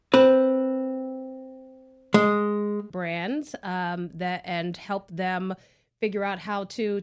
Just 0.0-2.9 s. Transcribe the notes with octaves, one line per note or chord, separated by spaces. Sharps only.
C4 B4
G#3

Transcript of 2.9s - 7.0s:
brands um, that and help them figure out how to